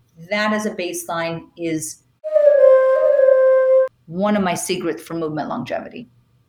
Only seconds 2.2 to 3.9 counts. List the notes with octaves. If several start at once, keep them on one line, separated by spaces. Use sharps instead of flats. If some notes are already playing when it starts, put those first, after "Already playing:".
D#5
D5
C#5
C5
D#5
D5
C#5
C5